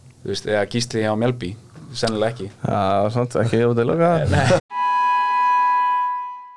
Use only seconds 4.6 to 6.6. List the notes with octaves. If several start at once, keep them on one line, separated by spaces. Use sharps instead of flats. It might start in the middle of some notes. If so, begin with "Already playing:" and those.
G#5 B5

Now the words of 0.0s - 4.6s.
þú veist eða gísli hjá Mjölby sennilega ekki. Já, sant, ekki ég út í loka.